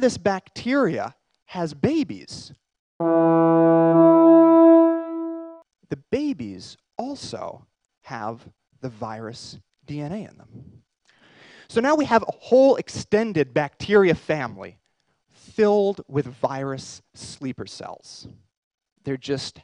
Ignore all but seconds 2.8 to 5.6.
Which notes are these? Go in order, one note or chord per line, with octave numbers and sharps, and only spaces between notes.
E3
E4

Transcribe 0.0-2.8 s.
this bacteria has babies,